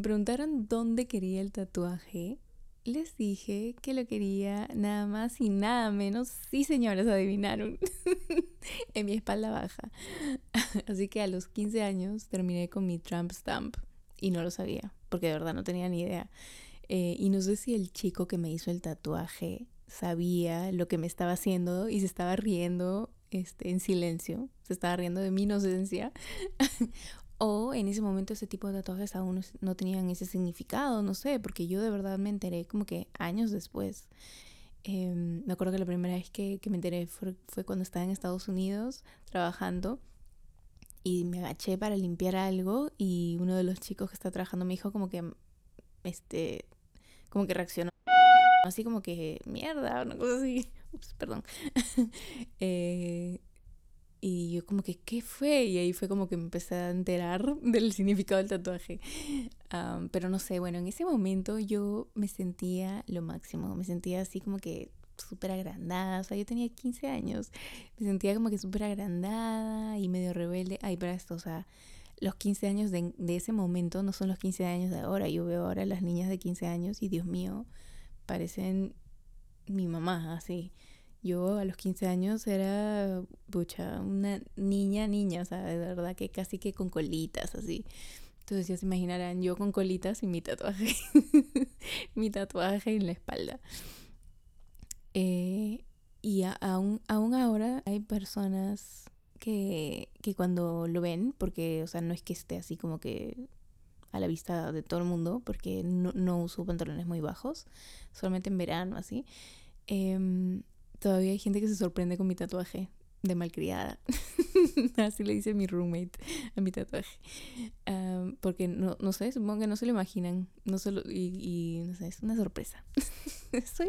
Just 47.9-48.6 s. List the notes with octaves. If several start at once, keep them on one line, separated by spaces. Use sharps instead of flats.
F#5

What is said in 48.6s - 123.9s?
así como que, mierda, una cosa así, ups, perdón. eh, y yo como que, ¿qué fue? Y ahí fue como que me empecé a enterar del significado del tatuaje. pero no sé, bueno, en ese momento yo me sentía lo máximo, me sentía así como que súper agrandada, o sea, yo tenía 15 años, me sentía como que súper agrandada y medio rebelde. Ay, para esto, o sea, los 15 años de, de, ese momento no son los 15 años de ahora. Yo veo ahora las niñas de 15 años y Dios mío, parecen mi mamá, así. Yo a los 15 años era, una niña, niña, o sea, de verdad que casi que con colitas, así. Entonces ya se imaginarán yo con colitas y mi tatuaje, mi tatuaje en la espalda. Eh, y aún, aún ahora hay personas que, que cuando lo ven, porque, o sea, no es que esté así como que a la vista de todo el mundo, porque no, no uso pantalones muy bajos, solamente en verano, así. Eh, Todavía hay gente que se sorprende con mi tatuaje de malcriada. Así le dice mi roommate a mi tatuaje. porque no, no sé, supongo que no se lo imaginan. No se y, no sé, es una sorpresa. Soy